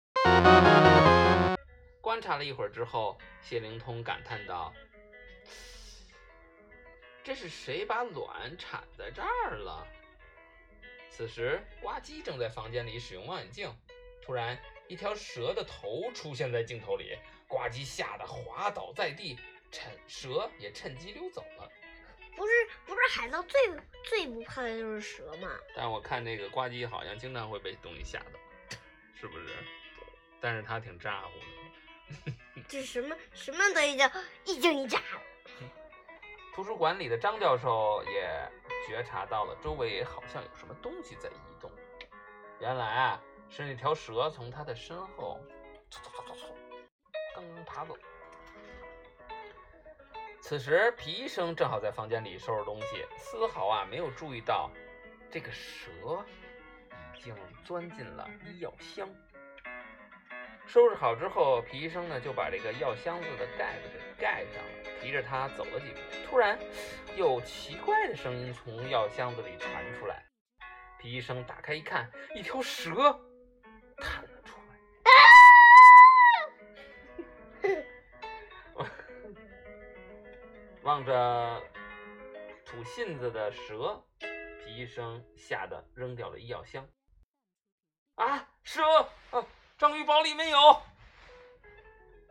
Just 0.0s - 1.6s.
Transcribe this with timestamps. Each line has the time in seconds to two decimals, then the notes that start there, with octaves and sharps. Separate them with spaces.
0.16 C5
0.25 F2 F#4 A#4
0.44 F#3 D#4 F#4
0.64 D#3 F4 G#4
0.85 F2 F#4 A#4
0.96 C#5
1.05 F2 G#4 C5
1.25 F#3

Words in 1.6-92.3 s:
观察了一会儿之后，谢灵通感叹道。这是谁把卵产在这儿了？此时，呱唧正在房间里使用望远镜。突然，一条蛇的头出现在镜头里，呱唧吓得滑倒在地，趁蛇也趁机溜走了。不是，不是海盗最最不怕的就是蛇吗？但我看这个呱唧好像经常会被东西吓到，是不是？但是他挺咋呼的。这什么什么东西叫一惊一乍？图书馆里的张教授也觉察到了周围好像有什么东西在移动。原来啊，是那条蛇从他的身后嗖嗖嗖嗖嗖刚刚爬走。此时，皮医生正好在房间里收拾东西，丝毫啊没有注意到这个蛇已经钻进了医药箱。收拾好之后，皮医生呢就把这个药箱子的盖子给盖上了，提着它走了几步。突然，有奇怪的声音从药箱子里传出来。皮医生打开一看，一条蛇探望着吐信子的蛇，皮医生吓得扔掉了医药箱。啊，蛇！啊！章鱼堡里没有，